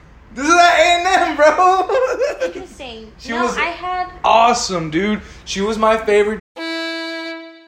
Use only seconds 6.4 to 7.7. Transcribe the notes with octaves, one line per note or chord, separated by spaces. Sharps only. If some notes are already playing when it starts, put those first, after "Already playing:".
E4